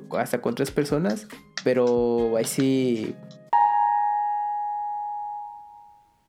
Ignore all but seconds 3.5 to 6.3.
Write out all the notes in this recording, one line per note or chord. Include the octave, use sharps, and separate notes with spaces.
G#5 A#5